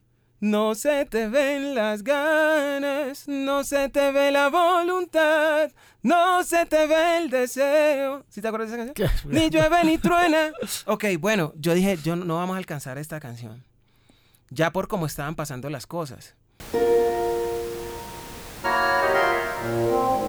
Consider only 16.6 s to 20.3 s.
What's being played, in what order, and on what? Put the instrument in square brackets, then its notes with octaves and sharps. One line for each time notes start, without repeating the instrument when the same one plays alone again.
[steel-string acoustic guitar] F4 A#4
[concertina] A#3 E4 F#4 C#5 A#5 F6
G4 C#5 D#5
F4 A#4 E5 C6
[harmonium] A#2
C4
G#2